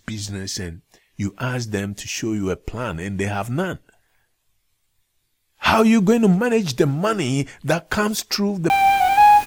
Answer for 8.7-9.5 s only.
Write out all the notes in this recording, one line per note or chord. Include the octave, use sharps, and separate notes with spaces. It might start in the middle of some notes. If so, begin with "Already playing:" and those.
Already playing: G5
F#5
G5
G#5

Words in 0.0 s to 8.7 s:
business. And you ask them to show you a plan and they have none. How are you going to manage the money that comes through the